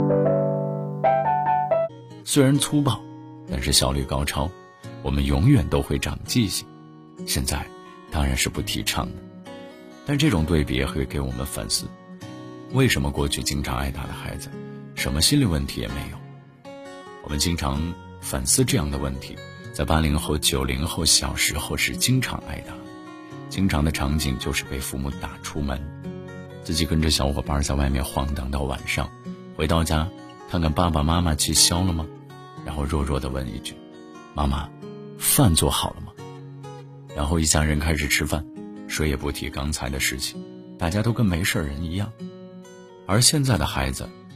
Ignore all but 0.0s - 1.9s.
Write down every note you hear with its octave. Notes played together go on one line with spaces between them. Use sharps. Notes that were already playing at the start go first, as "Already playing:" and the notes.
Already playing: D3 G3 B3 D4
B4 D5
C#5 E5
E5 G5
F#5 A5
F#5 A5
E5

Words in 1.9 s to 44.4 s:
虽然粗暴，但是效率高超。我们永远都会长记性。现在当然是不提倡的，但这种对比也会给我们反思：为什么过去经常挨打的孩子，什么心理问题也没有？我们经常反思这样的问题。在八零后、九零后小时候是经常挨打，经常的场景就是被父母打出门，自己跟着小伙伴在外面晃荡到晚上，回到家看看爸爸妈妈气消了吗？然后弱弱的问一句：“妈妈，饭做好了吗？”然后一家人开始吃饭，谁也不提刚才的事情，大家都跟没事人一样。而现在的孩子，